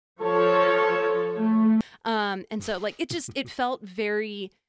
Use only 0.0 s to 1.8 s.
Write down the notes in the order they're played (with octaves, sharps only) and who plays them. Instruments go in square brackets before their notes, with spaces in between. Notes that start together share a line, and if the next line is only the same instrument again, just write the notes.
[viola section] F3 C#5 [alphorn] A4
[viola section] A3